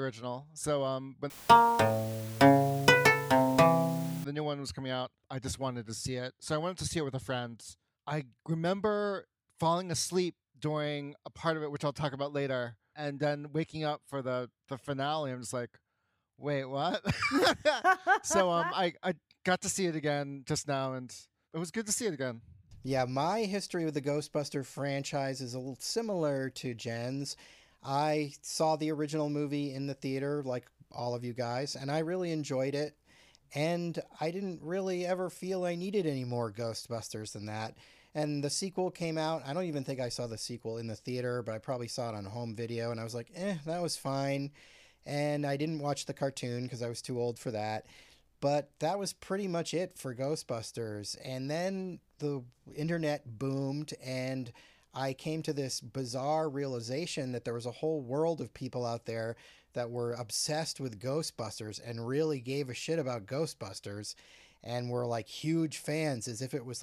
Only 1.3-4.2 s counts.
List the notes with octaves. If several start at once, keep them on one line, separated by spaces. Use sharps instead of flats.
A#3
A2
C#3
B4
A4
C3
E3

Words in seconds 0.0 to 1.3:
original. So um, when